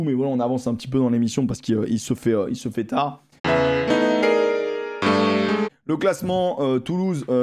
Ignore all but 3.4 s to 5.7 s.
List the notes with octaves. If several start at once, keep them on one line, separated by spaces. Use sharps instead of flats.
E2 C#3 B4 E5
A3 B3 D#4 E4
G#4 A#4 D5 C7
G2 G3 A3
G#3 A4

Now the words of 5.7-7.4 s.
Le classement, euh, Toulouse